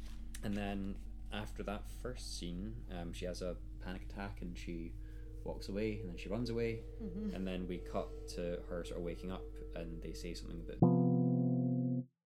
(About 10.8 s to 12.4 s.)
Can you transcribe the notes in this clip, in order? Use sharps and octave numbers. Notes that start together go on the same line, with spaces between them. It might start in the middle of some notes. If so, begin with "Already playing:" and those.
C3 F3 B3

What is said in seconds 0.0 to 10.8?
and then after that first scene, um, she has a panic attack and she walks away, and then she runs away, Mhm. and then we cut to her sort of waking up, and they say something that